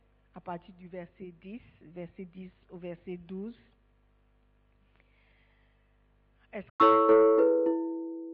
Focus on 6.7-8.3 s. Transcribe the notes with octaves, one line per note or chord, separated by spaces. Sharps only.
E4 A4 C#5 C#6 E6
E4 A4 C#5
E4 G#4 B4
E4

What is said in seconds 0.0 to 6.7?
à partir du verset 10, verset 10 au verset 12. Est-ce